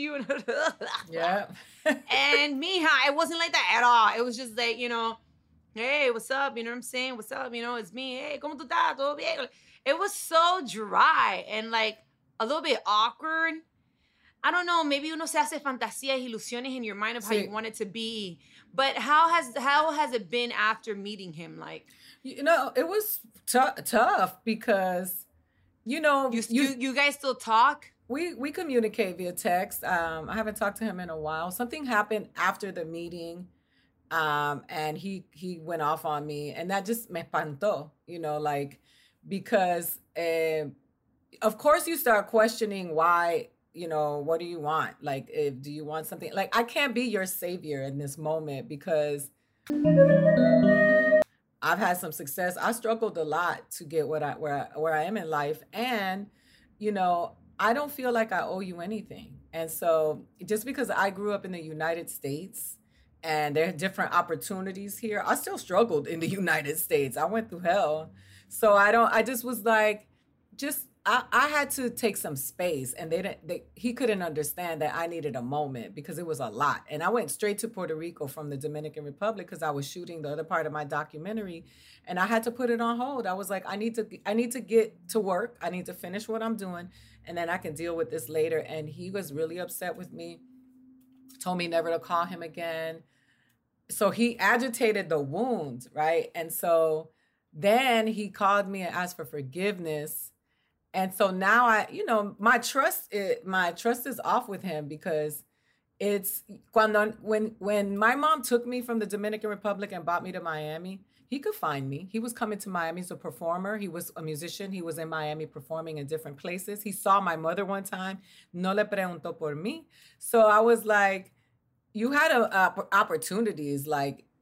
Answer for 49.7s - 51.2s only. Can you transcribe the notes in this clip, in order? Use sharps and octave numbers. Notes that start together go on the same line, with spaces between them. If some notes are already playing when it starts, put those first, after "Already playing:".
Already playing: B3 D4
E3 D#5
C#5
D5
G3
D#5
B3 D#5
E5
G3 D#5
C4